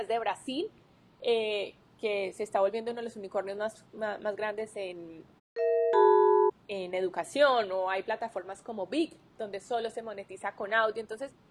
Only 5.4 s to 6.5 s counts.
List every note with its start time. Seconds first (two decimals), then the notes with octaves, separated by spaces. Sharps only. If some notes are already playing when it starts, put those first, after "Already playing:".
5.56 A#4 E5
5.93 F#4 G#4 A5 B5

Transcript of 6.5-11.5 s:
en, educación o hay plataformas como Big donde solo se monetiza con audio. Entonces,